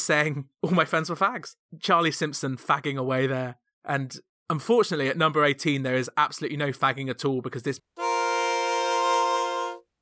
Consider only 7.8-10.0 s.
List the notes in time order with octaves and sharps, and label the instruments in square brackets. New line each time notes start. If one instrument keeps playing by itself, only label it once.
[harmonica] F4 A#4 C5